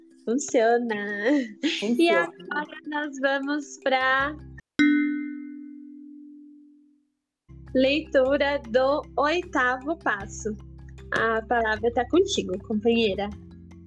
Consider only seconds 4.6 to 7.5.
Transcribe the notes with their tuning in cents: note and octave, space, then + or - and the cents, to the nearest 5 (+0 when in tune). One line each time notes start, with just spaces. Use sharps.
B3 +30 D4 +0